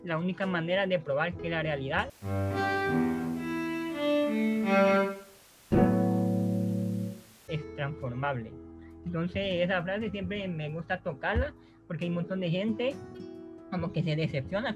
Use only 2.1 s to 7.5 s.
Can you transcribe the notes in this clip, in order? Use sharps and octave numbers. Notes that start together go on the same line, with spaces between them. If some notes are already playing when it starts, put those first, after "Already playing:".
G2
G4
E2
E4
D4
A3
G3
A2 F#3 B3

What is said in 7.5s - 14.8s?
es transformable. Entonces esa frase siempre me gusta tocarla porque hay un montón de gente como que se decepciona